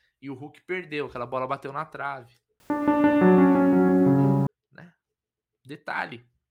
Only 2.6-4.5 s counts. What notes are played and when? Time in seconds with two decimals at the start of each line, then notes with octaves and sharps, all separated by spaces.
2.70 D4
2.88 D4
3.04 D4
3.21 F#3
3.38 C#4
3.55 C#4
3.73 F#3
3.89 C#4
4.06 C#3
4.23 G3